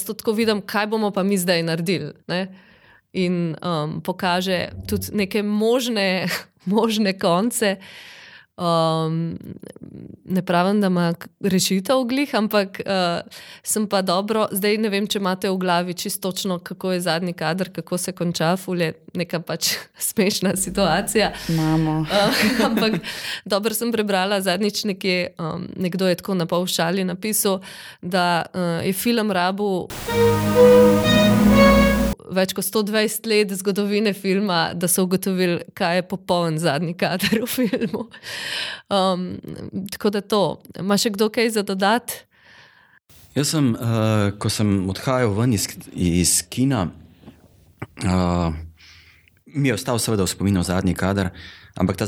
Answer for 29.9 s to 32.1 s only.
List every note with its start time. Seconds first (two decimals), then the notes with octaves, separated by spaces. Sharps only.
30.08 G#2 D#3 G#3 D#4 A#4
30.56 B4
31.04 A#1 A#2 G#3 B3 D#5
31.53 C#5